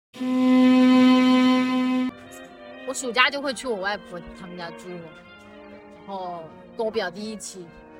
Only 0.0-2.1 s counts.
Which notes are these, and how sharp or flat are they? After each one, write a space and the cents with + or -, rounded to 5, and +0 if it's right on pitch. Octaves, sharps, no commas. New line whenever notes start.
C4 -45